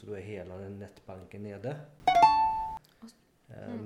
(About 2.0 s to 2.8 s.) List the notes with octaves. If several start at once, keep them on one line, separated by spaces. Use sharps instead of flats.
F#5
F5
A5